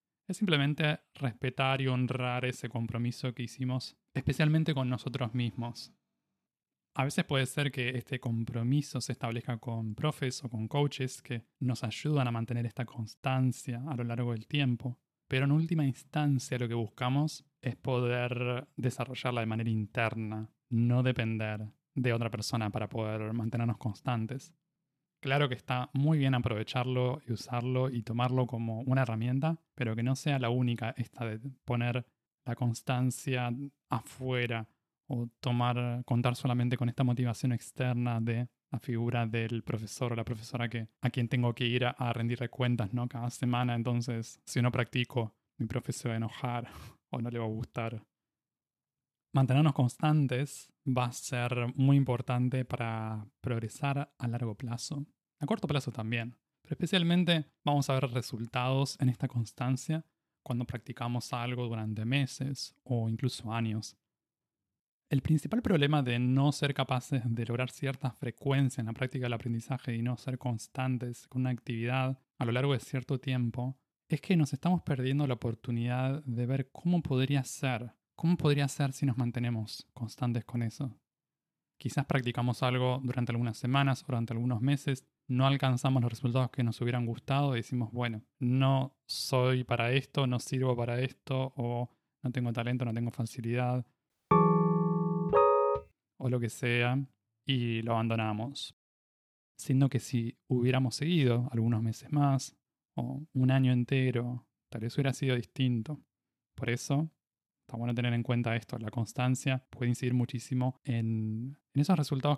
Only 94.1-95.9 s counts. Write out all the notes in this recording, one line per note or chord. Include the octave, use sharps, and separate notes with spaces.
E3 F#3 G#4 A5 C#6 D6
G#4 B4 C#5 A#5 D#6